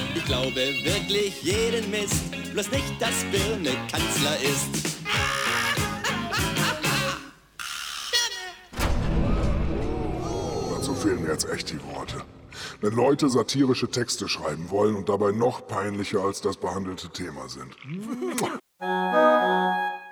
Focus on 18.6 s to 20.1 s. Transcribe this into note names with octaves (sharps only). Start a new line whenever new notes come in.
F#3 G#5
B3 D#4
F#3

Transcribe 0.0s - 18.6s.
Ich glaube wirklich jeden Mist, bloß nicht, dass Birne Kanzler ist. Dazu fehlen mir jetzt echt die Worte. Wenn Leute satirische Texte schreiben wollen und dabei noch peinlicher als das behandelte Thema sind.